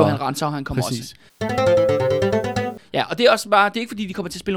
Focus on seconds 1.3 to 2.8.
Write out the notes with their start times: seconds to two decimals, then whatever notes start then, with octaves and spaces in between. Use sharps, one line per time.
1.41 A3
1.49 B3
1.58 C4
1.66 F3
1.77 E3
1.89 D3
2.00 C3
2.10 D3
2.22 G3
2.32 A3
2.44 B3
2.56 B3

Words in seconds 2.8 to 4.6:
Ja, og det er også bare, det er ikke fordi, de kommer til at spille